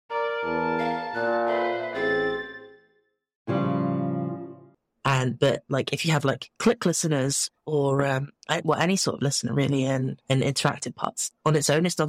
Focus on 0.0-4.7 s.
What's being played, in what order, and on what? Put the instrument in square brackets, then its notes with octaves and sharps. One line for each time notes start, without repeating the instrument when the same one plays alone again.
[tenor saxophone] A#4 [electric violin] D5 [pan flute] A#5
[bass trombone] E2 [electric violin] A5
[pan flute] F5
[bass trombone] A#2 [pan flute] F#6
[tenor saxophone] A4 [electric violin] B4 C5 [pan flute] E5
[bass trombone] A1 [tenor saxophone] C4 [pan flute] G#4 [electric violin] A6
[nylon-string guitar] A2 C#3 F3 G3